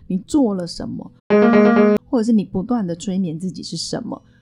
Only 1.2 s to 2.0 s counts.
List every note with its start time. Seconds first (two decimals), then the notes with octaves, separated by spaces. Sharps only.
1.30 G#3
1.42 A#3
1.53 G#3
1.65 A#3
1.76 G#3